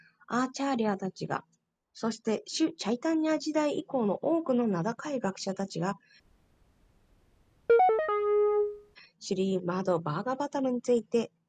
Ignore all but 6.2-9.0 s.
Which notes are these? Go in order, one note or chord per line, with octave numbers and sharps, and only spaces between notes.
A#4
F#5
A4
D#5
G#4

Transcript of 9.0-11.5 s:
シュリーマド・バーガヴァタムについて